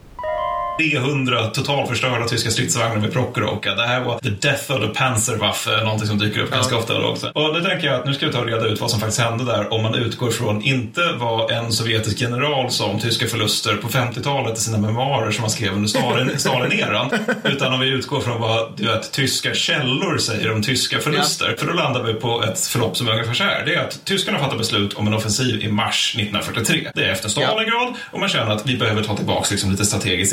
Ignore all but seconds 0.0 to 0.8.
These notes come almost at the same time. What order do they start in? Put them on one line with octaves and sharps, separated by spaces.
B5 D#5 F5 D5 C6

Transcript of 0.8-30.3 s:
300 totalförstörda tyska stridsvagnar vid Prokhorovka. Det här var the death of the Panzerwaffe, någonting som dyker upp ganska ofta då också. Och nu tänker jag att nu ska vi ta och reda ut vad som faktiskt hände där om man utgår från inte vad en sovjetisk general sa om tyska förluster på 50-talet i sina memoarer som han skrev under Stalin- Stalin-eran. utan om vi utgår från vad du vet, tyska källor säger om tyska förluster. För då landar vi på ett förlopp som är ungefär så här. Det är att tyskarna fattar beslut om en offensiv i mars 1943. Det är efter Stalingrad och man känner att vi behöver ta tillbaka liksom lite strategiskt